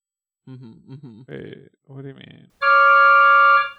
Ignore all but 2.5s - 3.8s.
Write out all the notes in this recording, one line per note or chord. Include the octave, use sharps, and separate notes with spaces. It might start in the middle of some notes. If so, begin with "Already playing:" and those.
C#5 D6 F6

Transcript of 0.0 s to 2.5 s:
Mm-hmm, mm-hmm. Wait, what do you mean?